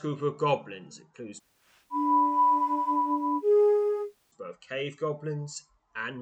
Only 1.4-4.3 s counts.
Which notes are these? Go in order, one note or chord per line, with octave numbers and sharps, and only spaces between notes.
D4 B5
G#4